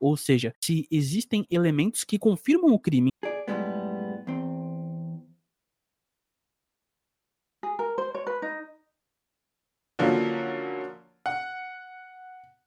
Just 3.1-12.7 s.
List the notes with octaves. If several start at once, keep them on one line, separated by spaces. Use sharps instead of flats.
G#4 D5
F#2 A2 D3 G3 G#3 B3
E2 C4
G#4
A#4
C5
C#5
B4
D#4
D3 F3 F#3 A#3 C#4
F#5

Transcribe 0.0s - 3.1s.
ou seja, se existem elementos que confirmam o crime.